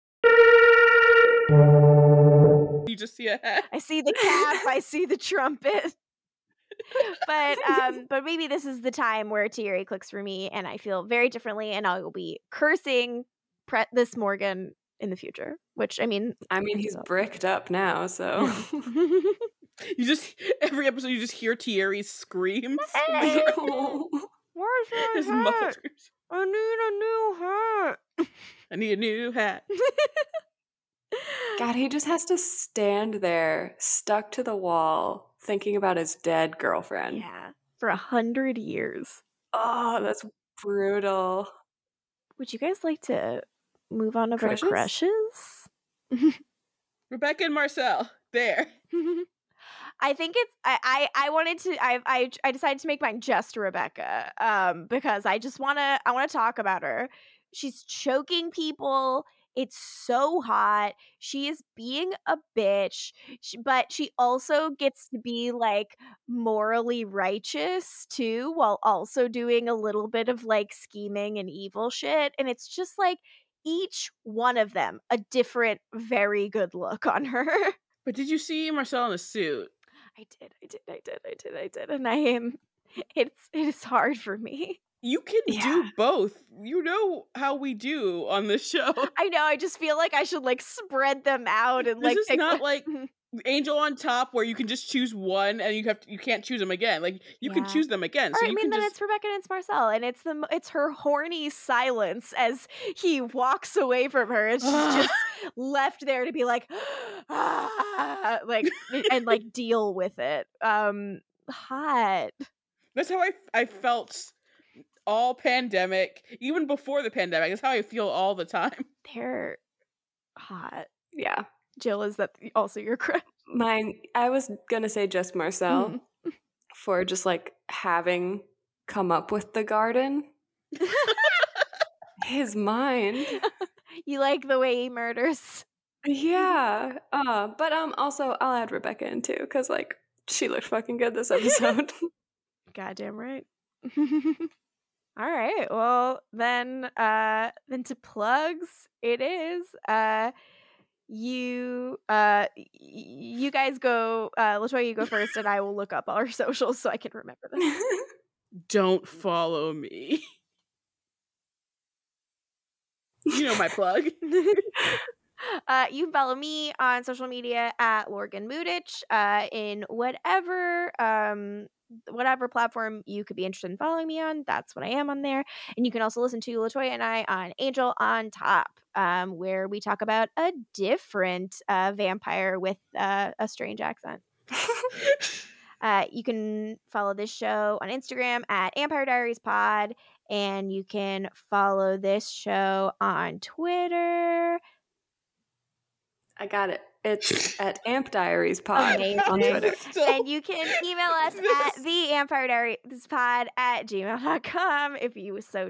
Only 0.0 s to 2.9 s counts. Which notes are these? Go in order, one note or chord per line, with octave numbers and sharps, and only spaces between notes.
A#4
D3